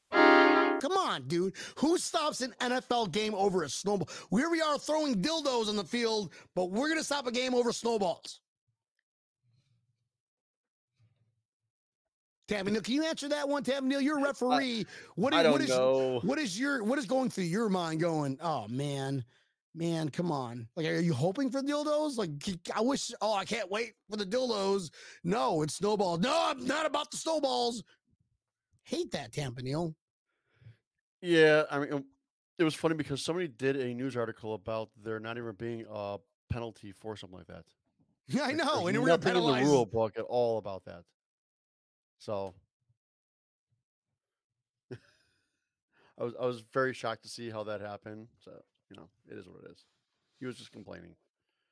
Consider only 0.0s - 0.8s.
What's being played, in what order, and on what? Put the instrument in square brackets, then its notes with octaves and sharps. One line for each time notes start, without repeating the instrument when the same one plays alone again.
[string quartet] C#4 D#4 F4 G4 G#4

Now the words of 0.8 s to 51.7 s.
Come on, dude. Who stops an NFL game over a snowball? Here we are throwing dildos on the field, but we're gonna stop a game over snowballs. Tampa Neal, can you answer that one, Tampa Neal? You're a referee. What is, what is know. what is your what is going through your mind going, oh man, man, come on. Like, are you hoping for dildos? Like, I wish, oh, I can't wait for the dildos. No, it's snowballs. No, I'm not about the snowballs. Hate that, Tampa Neal. Yeah, I mean, it was funny because somebody did a news article about there not even being a penalty for something like that. Yeah, I know, There's and we're gonna nothing in the rule book at all about that. So I was I was very shocked to see how that happened. So you know, it is what it is. He was just complaining.